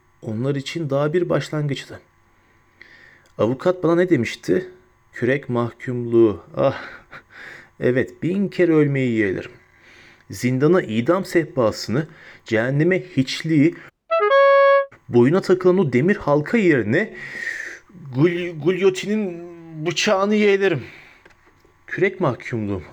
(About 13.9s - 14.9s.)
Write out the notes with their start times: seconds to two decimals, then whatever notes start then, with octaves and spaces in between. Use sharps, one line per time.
14.11 E5
14.21 G#4
14.30 C#5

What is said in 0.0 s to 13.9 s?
onlar için daha bir başlangıçtı. Avukat bana ne demişti? Kürek mahkumluğu. Ah, evet bin kere ölmeyi yeğlerim. Zindana idam sehpasını, cehenneme hiçliği,